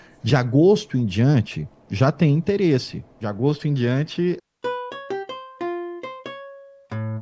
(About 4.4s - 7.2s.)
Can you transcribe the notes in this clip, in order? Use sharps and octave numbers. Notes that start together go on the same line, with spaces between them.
B4
C#5
G4
C5
F4
C5
C#5
A2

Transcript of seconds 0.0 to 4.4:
De agosto em diante, já tem interesse. De agosto em diante.